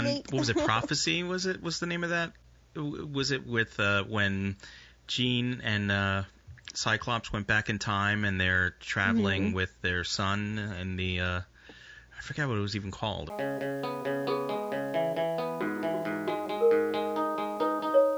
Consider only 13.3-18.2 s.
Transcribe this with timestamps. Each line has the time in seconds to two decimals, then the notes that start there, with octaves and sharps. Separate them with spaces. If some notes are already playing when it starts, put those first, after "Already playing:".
Already playing: G#3
13.39 C#3
13.61 C#3
13.83 B3
14.05 C#3
14.27 B3 G#4
14.49 G#3
14.72 C#3
14.94 E3
15.16 E3
15.38 B3
15.61 G#2 F#4
15.77 E4
15.83 E3
15.94 F#4
16.05 G#2
16.11 E4
16.27 G#3 F#4
16.49 G#3
16.61 A#4
16.71 G#2
16.94 G#3
17.16 D#4
17.38 G#3
17.60 D#4 B4
17.82 D#4
17.94 C#5